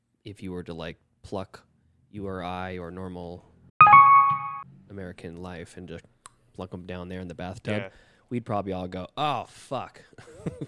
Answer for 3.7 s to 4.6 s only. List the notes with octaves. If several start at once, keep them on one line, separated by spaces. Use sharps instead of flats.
D#6
G#5
C#6